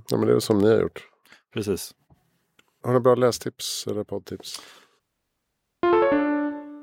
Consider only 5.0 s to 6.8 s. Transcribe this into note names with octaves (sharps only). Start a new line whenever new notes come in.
F4
A4
C#5
D4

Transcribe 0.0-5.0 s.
ja, men det är som ni har gjort. Precis. Har du bra lästips eller poddtips?